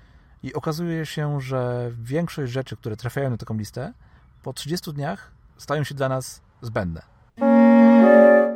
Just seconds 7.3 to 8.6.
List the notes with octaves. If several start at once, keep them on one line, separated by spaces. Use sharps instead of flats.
A#3 C#4
F#4 G#4 D5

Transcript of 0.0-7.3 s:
I okazuje się, że większość rzeczy, które trafiają na taką listę, po 30 dniach stają się dla nas zbędne